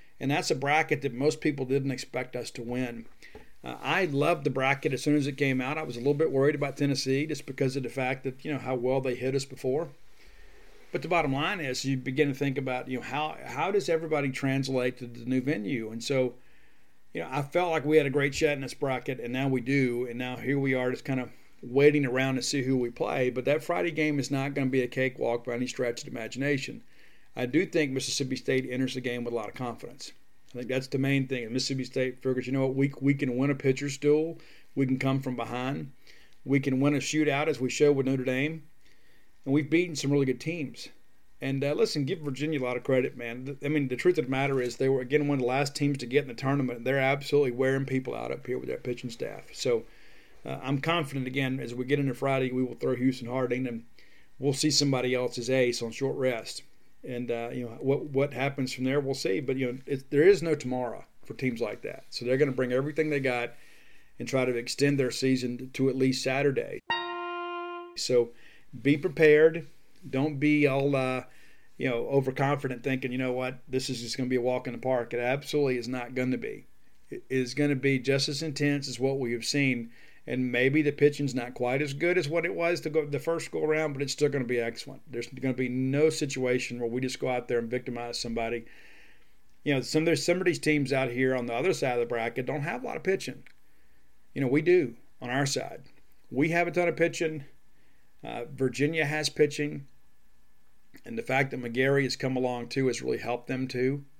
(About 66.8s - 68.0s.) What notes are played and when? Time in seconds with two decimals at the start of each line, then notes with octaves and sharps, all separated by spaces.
66.90 F4 A#5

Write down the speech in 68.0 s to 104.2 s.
So be prepared don't be all, uh, you know, overconfident thinking, you know what, this is just going to be a walk in the park. It absolutely is not going to be. It is going to be just as intense as what we have seen. And maybe the pitching's not quite as good as what it was to go the first go around, but it's still going to be excellent. There's going to be no situation where we just go out there and victimize somebody. You know, some there's some of these teams out here on the other side of the bracket don't have a lot of pitching. You know, we do on our side. We have a ton of pitching. Uh, Virginia has pitching and the fact that McGarry has come along too has really helped them too.